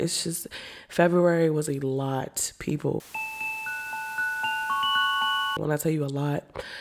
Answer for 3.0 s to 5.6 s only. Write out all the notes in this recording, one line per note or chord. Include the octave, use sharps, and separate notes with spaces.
A5 E7
A5 E7
F#6
A5
F#6
A5 F7
C#6
F#7
F#6
A5 F#7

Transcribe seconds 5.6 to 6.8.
When I tell you a lot,